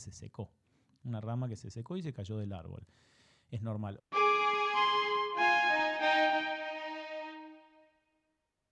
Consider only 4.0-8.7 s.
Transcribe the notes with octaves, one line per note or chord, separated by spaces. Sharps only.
G#4 D6
C6
F4 G#5
D#4
D#4 G5
D#4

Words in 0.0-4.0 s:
se secó. Una rama que se secó y se cayó del árbol. Es normal.